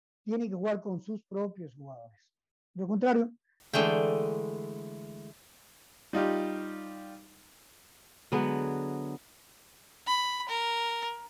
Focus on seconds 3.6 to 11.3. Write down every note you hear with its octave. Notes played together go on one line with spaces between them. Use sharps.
D3 E3 G#3 A3 G5
G3 D#4 F4 G4
D3 F#3 G#3 B3
B5
A#4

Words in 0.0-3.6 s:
tiene que jugar con sus propios jugadores. De lo contrario,